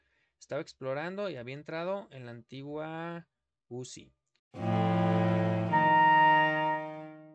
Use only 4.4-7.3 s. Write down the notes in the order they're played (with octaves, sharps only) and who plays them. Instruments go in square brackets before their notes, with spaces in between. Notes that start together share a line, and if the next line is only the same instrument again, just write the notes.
[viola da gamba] F2 A2
[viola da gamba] D#3 [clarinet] A#5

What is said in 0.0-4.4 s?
Estaba explorando y había entrado en la antigua UCI